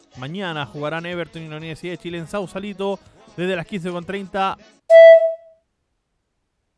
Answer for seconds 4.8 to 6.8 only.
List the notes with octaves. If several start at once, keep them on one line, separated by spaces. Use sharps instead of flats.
E5